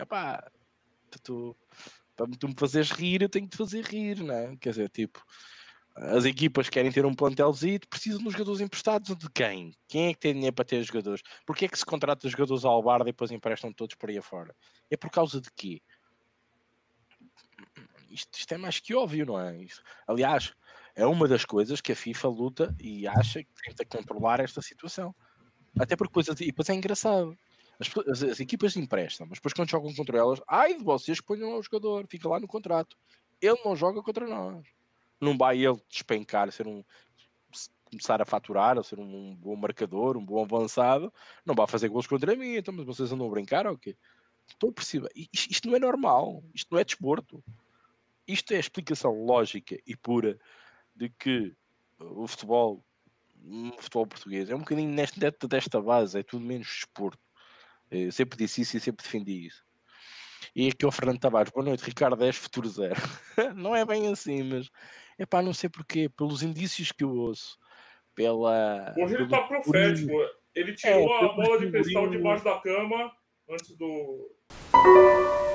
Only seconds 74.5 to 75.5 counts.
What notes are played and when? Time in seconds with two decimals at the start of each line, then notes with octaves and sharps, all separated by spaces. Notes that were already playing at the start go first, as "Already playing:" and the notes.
74.74 B5
74.85 F#4
74.95 D5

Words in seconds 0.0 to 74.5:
Uh, epá, tu, para tu me fazeres rir, eu tenho que te fazer rir, não é? Quer dizer, tipo. As equipas querem ter um plantelzinho, precisam de jogadores emprestados de quem? Quem é que tem dinheiro para ter jogadores? Porquê é que se contrata os jogadores ao bar e depois emprestam todos por aí afora? É por causa de quê? Isto, isto é mais que óbvio, não é? Isto, aliás, é uma das coisas que a FIFA luta e acha que tenta controlar esta situação. Até porque depois, depois é engraçado. As, as, as, equipas emprestam, mas depois quando jogam contra elas, ai de vocês ponham lá o jogador, fica lá no contrato. Ele não joga contra nós. Não vai ele despencar, ser um começar a faturar, a ser um, bom marcador, um bom avançado, não vai fazer gols contra mim, então mas vocês andam a brincar ou okay? quê? Estou a perceber. Isto, isto não é normal, isto não é desporto. Isto é a explicação lógica e pura de que o futebol, o futebol português é um bocadinho neste, desta base, é tudo menos desporto. Eu sempre disse isso e sempre defendi isso. E aqui o Fernando Tavares, boa noite, Ricardo 10, futuro zero. não é bem assim, mas é para não sei porquê, pelos indícios que eu ouço, pela. Hoje ele está profético. Ele tirou é, a bola de cristal debaixo da cama antes do